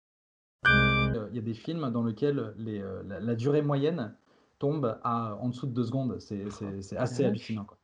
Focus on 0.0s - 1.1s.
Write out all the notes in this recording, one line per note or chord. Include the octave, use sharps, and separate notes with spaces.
C2 G#3 D6 F#6 G6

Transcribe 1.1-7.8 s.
euh, Il y a des films dans lesquels les, euh, la, la durée moyenne tombe à en dessous de deux secondes. C'est c'est- c'est assez hallucinant.